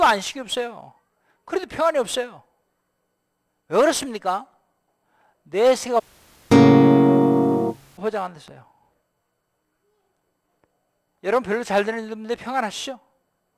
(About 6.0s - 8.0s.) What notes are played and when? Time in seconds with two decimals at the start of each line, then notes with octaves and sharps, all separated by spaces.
6.51 A2 C#3 F#3 A#3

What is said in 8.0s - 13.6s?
보장 안 됐어요. 여러분 별로 잘 되는 일인데 평안하시죠?